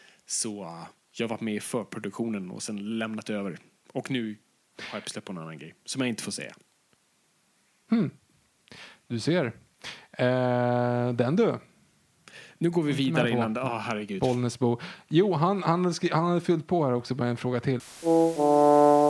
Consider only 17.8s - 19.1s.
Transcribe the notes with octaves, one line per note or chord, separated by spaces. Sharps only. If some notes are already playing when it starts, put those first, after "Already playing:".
E3
D3